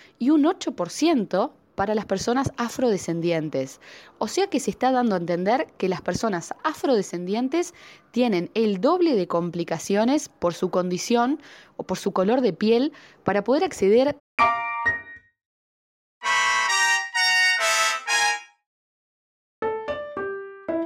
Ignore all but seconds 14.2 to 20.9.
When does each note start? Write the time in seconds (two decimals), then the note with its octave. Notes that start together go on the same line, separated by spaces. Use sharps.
14.39 F5 A#5 D6 D7
14.86 A#6
16.24 G3 A3 A#3 C5 B5 C#6
16.68 G4 A#5
17.15 F#5 A#5
17.58 B3 C4 A4 E5
18.08 E4 F4 A#4 G#5
19.62 A4
19.88 D5
20.17 G4
20.68 E4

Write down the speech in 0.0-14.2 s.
y un 8% para las personas afrodescendientes. O sea que se está dando a entender que las personas afrodescendientes tienen el doble de complicaciones por su condición o por su color de piel para poder acceder